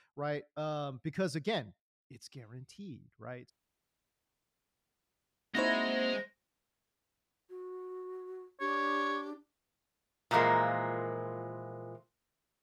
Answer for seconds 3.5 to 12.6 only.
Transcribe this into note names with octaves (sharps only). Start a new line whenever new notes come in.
G#3 A#3 C4 D#4 E4 F#4 C5 A#6
F#4
D4 G4 C#5
A#2 E3 F3 G3 G#3 A#3